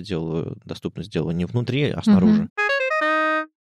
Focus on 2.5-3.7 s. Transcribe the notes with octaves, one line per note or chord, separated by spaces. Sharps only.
G#4
C#5
C5
D#5
D#4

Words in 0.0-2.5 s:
делаю, доступность делаю не внутри, а снаружи.